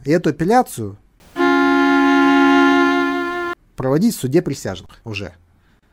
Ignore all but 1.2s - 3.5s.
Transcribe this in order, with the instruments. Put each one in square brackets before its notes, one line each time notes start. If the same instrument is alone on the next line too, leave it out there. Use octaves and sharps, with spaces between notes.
[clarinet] C#4 [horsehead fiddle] F4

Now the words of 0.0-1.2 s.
И эту апелляцию